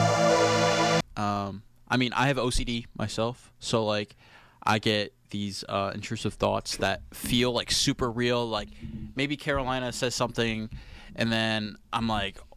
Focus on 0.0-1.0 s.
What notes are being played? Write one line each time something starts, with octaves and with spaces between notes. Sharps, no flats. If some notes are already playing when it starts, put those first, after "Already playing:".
Already playing: A2 E3 D5 F5
B4 D5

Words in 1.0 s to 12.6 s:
Um, I mean, I have OCD myself, so like I get these uh, intrusive thoughts that feel like super real. Like maybe Carolina says something, and then I'm like,